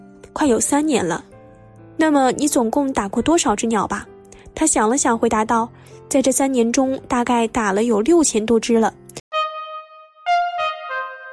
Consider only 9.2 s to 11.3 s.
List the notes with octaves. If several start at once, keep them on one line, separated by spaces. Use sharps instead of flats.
D#5
F5
D#5
C5